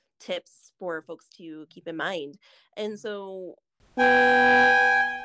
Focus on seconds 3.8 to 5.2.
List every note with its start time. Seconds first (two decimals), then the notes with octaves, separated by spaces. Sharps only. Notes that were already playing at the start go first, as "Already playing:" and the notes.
3.99 B3 G5 G#5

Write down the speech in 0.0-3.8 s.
tips for folks to keep in mind. And so,